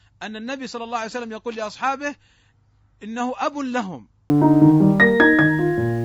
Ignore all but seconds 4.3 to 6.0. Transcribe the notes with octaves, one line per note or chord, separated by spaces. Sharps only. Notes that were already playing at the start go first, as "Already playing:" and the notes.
Already playing: D3
D#4
D#3
G3
A#3 A#6
D#4 G#6
D#3 G#6
F4
A#2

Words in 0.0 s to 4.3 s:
أن النبي صلى الله عليه وسلم يقول لأصحابه إنه أب لهم